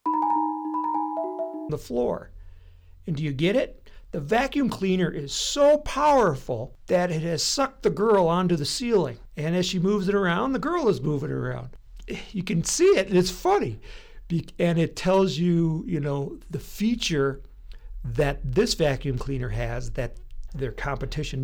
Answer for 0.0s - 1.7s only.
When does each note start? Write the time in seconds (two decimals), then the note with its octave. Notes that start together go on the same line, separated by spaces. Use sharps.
0.06 D#4 B5
0.14 A#5
0.22 G#5
0.30 A#5
0.35 D#4
0.65 D#4
0.74 B5
0.84 A#5
0.94 D#4 G#5
1.17 E5
1.24 F#4
1.39 E5
1.54 D#4